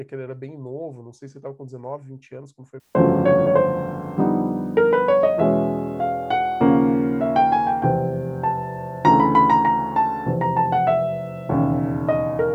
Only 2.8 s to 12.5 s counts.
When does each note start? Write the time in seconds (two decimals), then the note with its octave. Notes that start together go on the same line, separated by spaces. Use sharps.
2.95 G1 F2 C#3 F#3 A3 C5
3.25 C#5
3.47 C#5
3.56 C5
4.17 F2 D3 G3 B3 D#4
4.77 A#4
4.93 B4
5.08 C#5
5.23 D#5
5.38 E2 B2 G#3 C#4 E5
6.00 F5
6.30 F#5
6.60 D#2 C#3 F3 A#3 C#4
7.21 E5
7.36 G5
7.52 G#5
7.67 G5
7.82 F1 E2 C3 G5
8.43 A5
9.05 D2 C#3 E3 A3 A#5
9.20 B5
9.35 B5
9.50 A#5
9.65 A#5
9.96 A5
10.26 F1 E2 C3
10.41 A#5
10.57 A5
10.72 F#5
10.87 E5
11.49 E1 D#2 C#3
12.08 D#5
12.39 A#4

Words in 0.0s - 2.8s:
que ele era bem novo, não sei se ele estava com 19, 20 anos quando foi